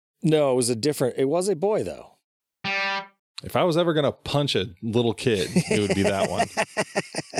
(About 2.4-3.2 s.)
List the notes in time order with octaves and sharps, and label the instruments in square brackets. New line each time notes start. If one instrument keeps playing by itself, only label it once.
[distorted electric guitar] G3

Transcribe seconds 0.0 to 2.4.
no, it was a different. It was a boy though.